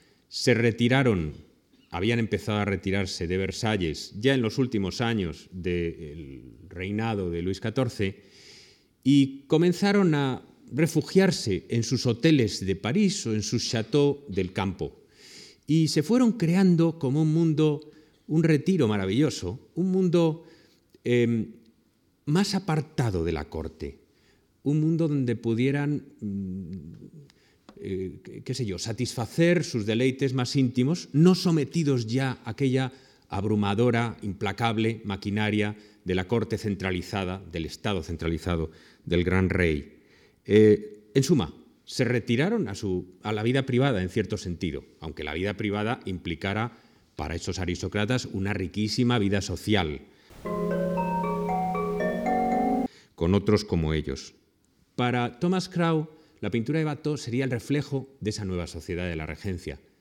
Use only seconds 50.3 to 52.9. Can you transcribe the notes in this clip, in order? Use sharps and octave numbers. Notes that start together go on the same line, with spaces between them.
F3 G#3 F#4
C#5
A#5
G#4
F#5
G#4
F#3 A#3 D#5
A#3 C#4 F#5
G#3 C4 F#5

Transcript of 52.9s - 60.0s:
con otros como ellos. Para Thomas Crow, la pintura de Bateau sería el reflejo de esa nueva sociedad de la regencia,